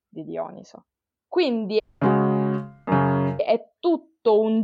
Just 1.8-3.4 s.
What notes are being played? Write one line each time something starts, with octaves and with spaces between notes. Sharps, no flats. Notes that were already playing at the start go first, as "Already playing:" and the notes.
C#3 G#3 F#4
F#2 C#3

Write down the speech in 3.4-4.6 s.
è tutto un